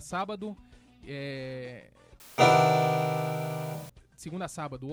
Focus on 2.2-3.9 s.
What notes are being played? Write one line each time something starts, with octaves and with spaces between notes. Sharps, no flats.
C3 D#3 B3 D4 E4